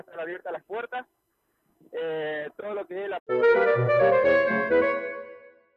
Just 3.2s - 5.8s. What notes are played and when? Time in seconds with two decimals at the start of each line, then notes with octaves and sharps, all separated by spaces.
3.30 B2 A4
3.42 A#4
3.54 G3 A#3 B4
3.65 D5
3.77 B2
3.89 D5
3.99 G3 A#3 C#5
4.11 C5
4.24 E2 C#5
4.46 C#3 F#3 A3 C5
4.70 E2 B4
4.81 C#5